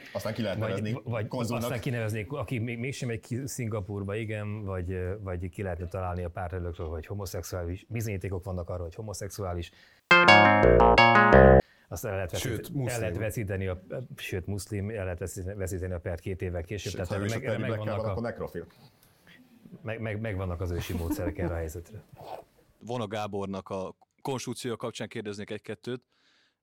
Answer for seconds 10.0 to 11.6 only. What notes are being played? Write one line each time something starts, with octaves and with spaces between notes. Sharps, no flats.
F3 C5
G#2 C#5
C4
A#1
A#2
A#2 C#5
G#3
C2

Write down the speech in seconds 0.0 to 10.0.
Aztán ki lehet nevezni vagy, vagy aztán kineveznék, aki még, mégsem egy ki Szingapurba, igen, vagy, vagy ki lehetne találni a pártelőkről, hogy homoszexuális, bizonyítékok vannak arra, hogy homoszexuális,